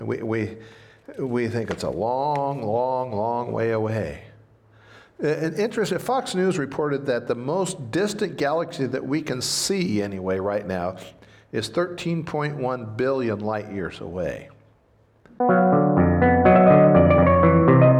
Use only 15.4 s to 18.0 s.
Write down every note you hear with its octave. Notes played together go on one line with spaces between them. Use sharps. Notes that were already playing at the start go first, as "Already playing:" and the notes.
Already playing: B3
F#3 F5
D3
F2
B3
F#3 D#5
E5
D3 D#5
F2 D5
D5
F2
C#5
E3
C3
D#5